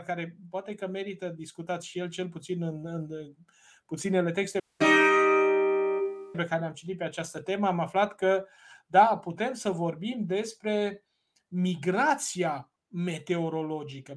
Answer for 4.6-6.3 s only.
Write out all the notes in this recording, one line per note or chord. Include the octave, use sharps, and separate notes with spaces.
G3 D#4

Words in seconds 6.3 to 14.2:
pe care am citit pe această temă. Am aflat că uh, da, putem să vorbim despre migrația meteorologică,